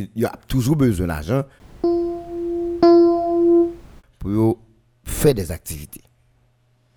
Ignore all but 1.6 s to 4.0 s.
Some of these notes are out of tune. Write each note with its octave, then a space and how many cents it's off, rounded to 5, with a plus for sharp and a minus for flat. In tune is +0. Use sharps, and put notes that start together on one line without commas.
F4 -30
F4 -40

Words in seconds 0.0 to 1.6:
yo a toujours besoin d'argent